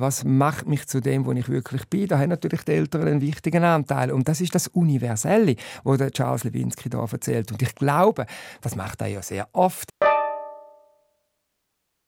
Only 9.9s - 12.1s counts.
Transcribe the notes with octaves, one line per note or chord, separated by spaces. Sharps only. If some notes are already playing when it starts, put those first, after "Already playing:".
D5 D#5 A5